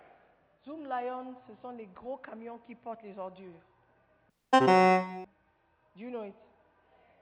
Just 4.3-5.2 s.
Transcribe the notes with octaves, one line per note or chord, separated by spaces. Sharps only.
C4
C3
F#3